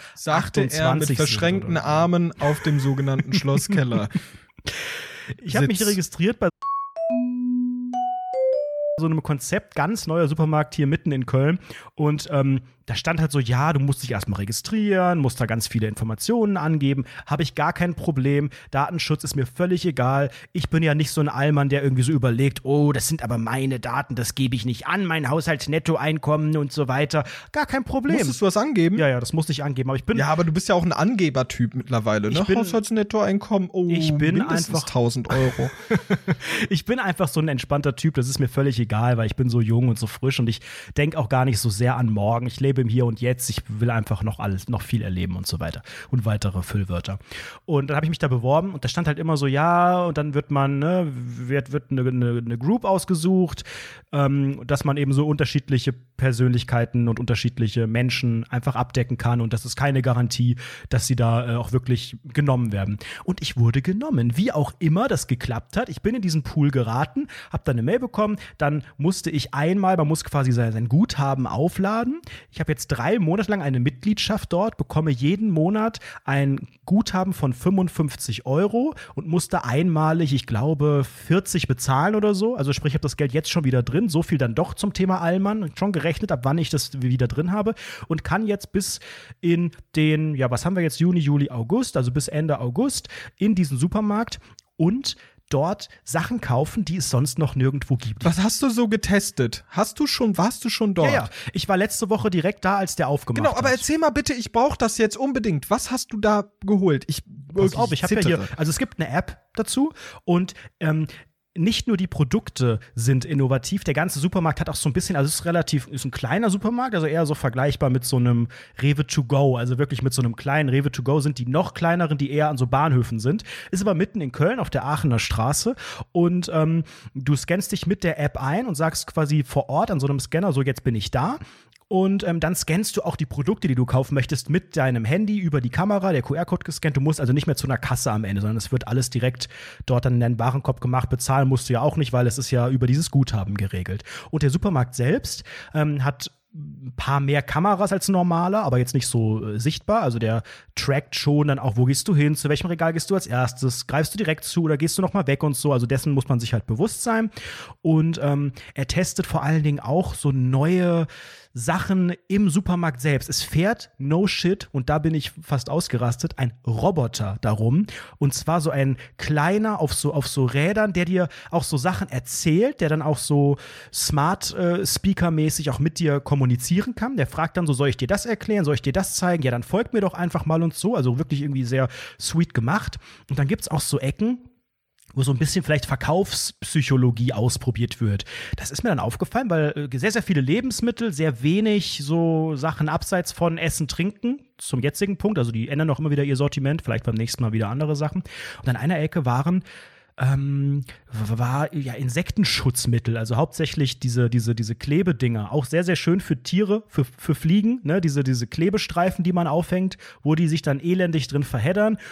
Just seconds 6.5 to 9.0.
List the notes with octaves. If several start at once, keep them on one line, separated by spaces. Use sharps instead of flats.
C#6
E5
B3
F#5
C5
D5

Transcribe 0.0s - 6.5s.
Sagte 28 er mit verschränkten Armen auf dem sogenannten Schlosskeller. Ich habe mich registriert bei